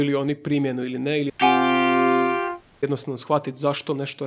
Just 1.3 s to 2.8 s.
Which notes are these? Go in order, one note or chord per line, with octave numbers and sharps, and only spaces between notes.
C3 F4 G4 F#5 G#5